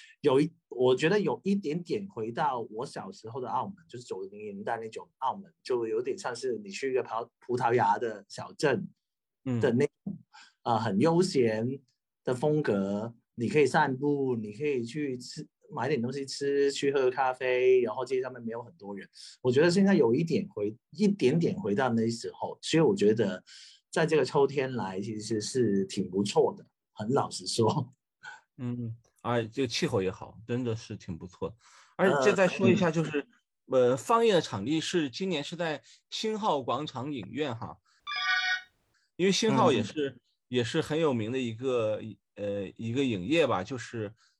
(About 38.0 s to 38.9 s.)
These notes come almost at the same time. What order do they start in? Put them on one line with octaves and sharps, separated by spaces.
D6 G#6 F#5 A#6 F#6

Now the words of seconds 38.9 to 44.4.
因为星浩也是也是很有名的一个呃一个影业吧，就是